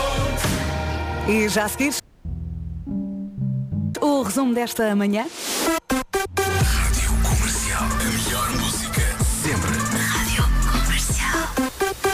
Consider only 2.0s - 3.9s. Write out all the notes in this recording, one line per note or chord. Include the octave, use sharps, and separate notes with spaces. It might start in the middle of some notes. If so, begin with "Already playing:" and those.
B1 E2
G3 A3 C#4
C3 G3
G2 D#3 G3 G#3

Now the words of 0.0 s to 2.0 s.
E já a seguir,